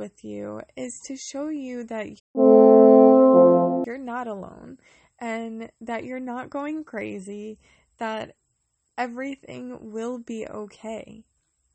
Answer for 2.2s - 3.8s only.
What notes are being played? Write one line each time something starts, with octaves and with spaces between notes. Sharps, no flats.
A3 C4
F3